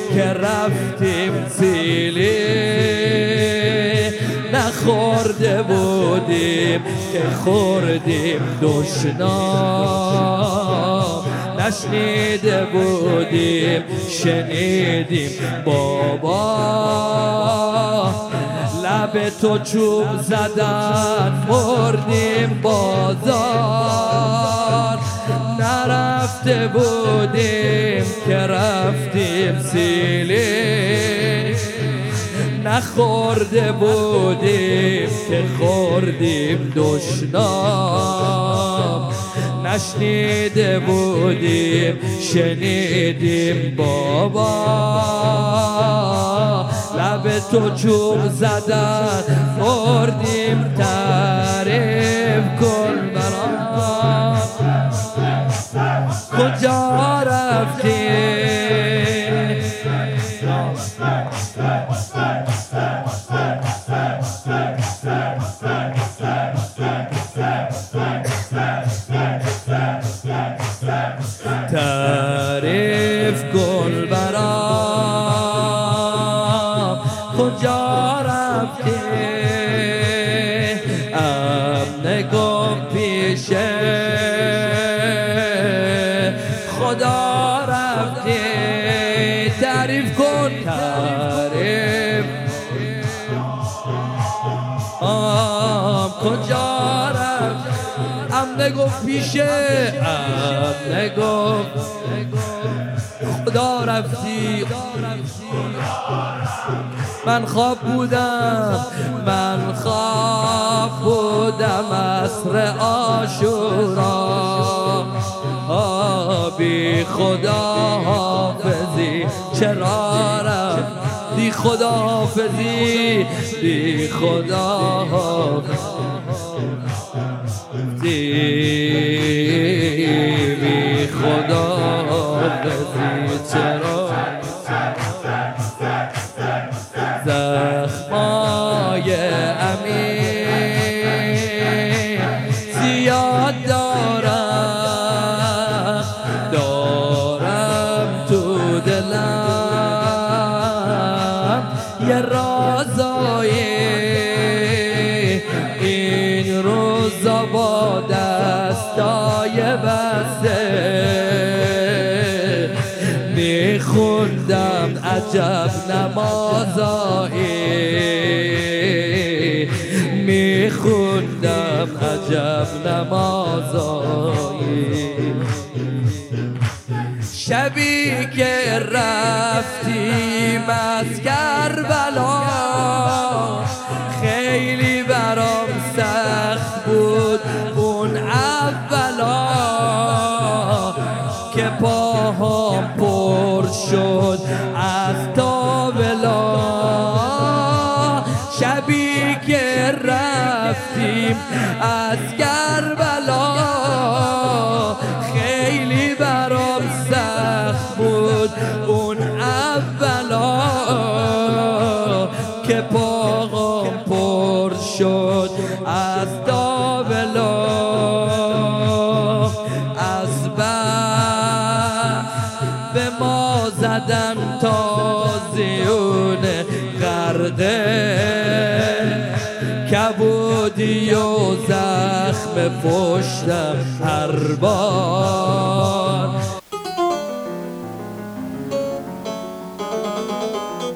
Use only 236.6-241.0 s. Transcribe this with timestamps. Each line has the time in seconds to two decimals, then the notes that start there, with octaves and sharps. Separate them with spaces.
236.72 G#4
236.85 F#4
236.97 F4
237.10 G#3 D4
237.28 B3
237.46 F3
237.63 B3
237.82 A2
237.99 G#3
238.17 G#3
238.36 F2
238.54 C#3
238.71 A3 C#4
238.90 F4
239.07 F#3
239.25 A3 C#4
239.43 F#4
239.61 F#3
239.79 G#3 D4
239.92 A3
239.97 F#4
240.04 G#3
240.15 A3 B3
240.29 G#3 B3
240.41 A3
240.51 G#3 D4
240.69 F3
240.80 B3